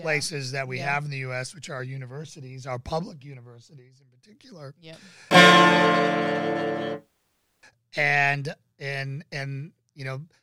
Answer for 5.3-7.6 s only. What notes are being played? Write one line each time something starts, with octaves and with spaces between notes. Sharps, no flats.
A2 D3 F3